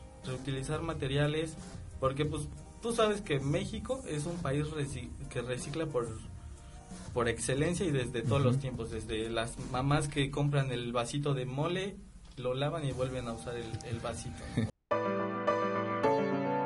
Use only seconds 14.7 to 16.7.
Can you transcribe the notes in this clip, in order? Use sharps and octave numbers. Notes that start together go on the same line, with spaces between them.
A2 B4 D5
G3
A2
B3
A2 B4 D5
G3
A2
B3
C#3 A4 C#5
G3
C#3
B3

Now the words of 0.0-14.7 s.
reutilizar materiales, porque pues tú sabes que México es un país reci- que recicla por, por excelencia y desde todos los tiempos, desde las mamás que compran el vasito de mole, lo lavan y vuelven a usar el, el vasito. ¿no?